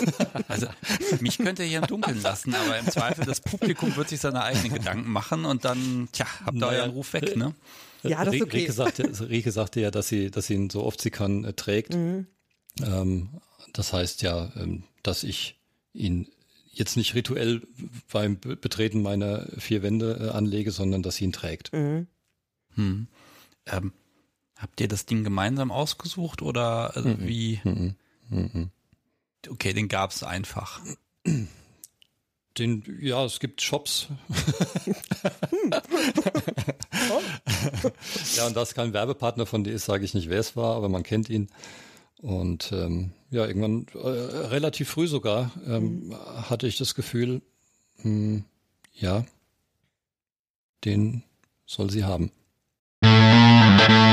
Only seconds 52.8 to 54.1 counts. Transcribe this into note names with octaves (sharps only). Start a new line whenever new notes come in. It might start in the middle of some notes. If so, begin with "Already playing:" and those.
A2
A#2
A2
G2
A2
A2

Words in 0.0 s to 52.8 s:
Also mich könnt ihr hier im Dunkeln lassen, aber im Zweifel das Publikum wird sich seine eigenen Gedanken machen und dann, tja, habt ihr Naja. euren Ruf weg, ne? Ja, das ist okay. Rieke sagte, Rieke sagte ja, dass sie, dass sie ihn so oft sie kann äh, trägt. Mhm. Ähm, das heißt ja, ähm, dass ich ihn jetzt nicht rituell beim Be- Betreten meiner vier Wände äh, anlege, sondern dass sie ihn trägt. Mhm. Ähm, habt ihr das Ding gemeinsam ausgesucht oder also wie? Okay, den gab's einfach. Den, ja, es gibt Shops. ja, und da es kein Werbepartner von dir ist, sage ich nicht, wer es war, aber man kennt ihn. Und ähm, ja, irgendwann äh, relativ früh sogar ähm, hatte ich das Gefühl, mh, ja, den soll sie haben.